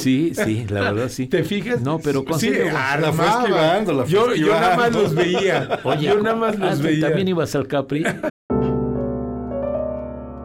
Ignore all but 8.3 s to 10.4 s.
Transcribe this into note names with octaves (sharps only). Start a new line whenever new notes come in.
C#2 B2 G3 B3 A4
C#5
C#5
D5
D#5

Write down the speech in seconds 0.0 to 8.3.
Sí, sí, la verdad sí. ¿Te fijas? No, pero con sí, armaban. la yo, yo nada más los veía. Oye, yo nada más los ah, ¿tú veía. También ibas al Capri.